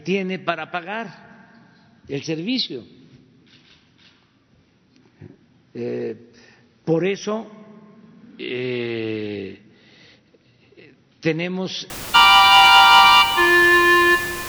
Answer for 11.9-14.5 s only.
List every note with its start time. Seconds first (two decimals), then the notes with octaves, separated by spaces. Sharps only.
12.14 G5 A#5 B5 D6 F6
13.37 F4